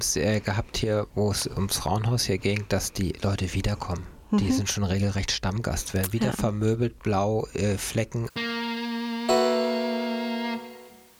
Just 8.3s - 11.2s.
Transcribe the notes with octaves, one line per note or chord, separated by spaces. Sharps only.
A#3
F#4 A4 B4 E5